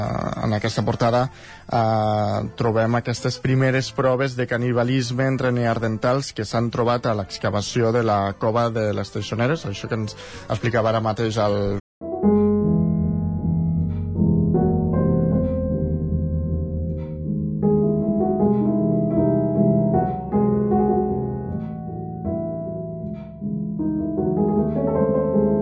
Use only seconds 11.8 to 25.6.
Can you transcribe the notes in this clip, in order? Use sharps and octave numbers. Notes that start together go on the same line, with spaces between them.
E4
F#4
F#1 G#3 G#4
E2 C#3 E3
F#1
E2 C#3 E3
F#1
E2 C3 E3 G#3
F#1 F#3 F#4
E2 C3 E3 G#3 C4 C5
E1 C4 C5
D#2 C#3
E1
D#2 C#3
D#2
D#3 G#3
D#2 G#3 G#4
E4
D#3 G#3 E4
F#3 F#4
C2 G#3 G#4
D#4
E4
C3 E3 G#3
E4
E4
C2 D#4
C3 E3 G#3 E4
C#2 F#3 F#4
C3 F#3 G#3 G#4
C#2 F#4
G#4
F#3 F#4
C3 F#3
A1
A2 F#3
A1 E4
A2 F#3
C#2
C#3 E3 G#3
C#2 D#4
E4
C#3 E3 F#3 G#3 F#4
G#3 G#4
G#4
D#2 A3 A4
C#4 C#5
A4
C#3 G#3 C4 C5
C4 C5
D#2 G#3 G#4
E4